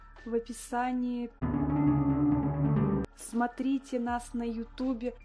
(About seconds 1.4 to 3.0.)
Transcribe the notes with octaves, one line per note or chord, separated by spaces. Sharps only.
D2 D3 B3
C#4
C#4
D4
D2 C#3 C#4
D4
D2 D3 C#4
C#4
C#4
A3
C#2 B2 G3